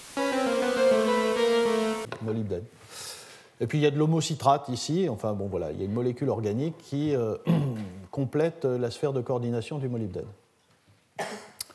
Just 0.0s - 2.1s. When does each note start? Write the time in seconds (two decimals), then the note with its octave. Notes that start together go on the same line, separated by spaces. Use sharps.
0.17 C#4 B4
0.32 C4
0.46 A#3 C5
0.62 B3
0.77 A#3 C5
0.91 A3
1.07 B4
1.36 A#3 A#4
1.66 A3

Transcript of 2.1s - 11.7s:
molybdène. Et puis il y a de l'homocitrate ici, enfin bon voilà, il y a une molécule organique qui complète la sphère de coordination du molybdène.